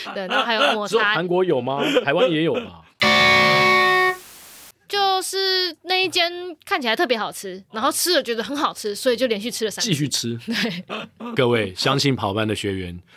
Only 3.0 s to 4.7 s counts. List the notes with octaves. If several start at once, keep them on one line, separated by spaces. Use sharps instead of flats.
F#4 D5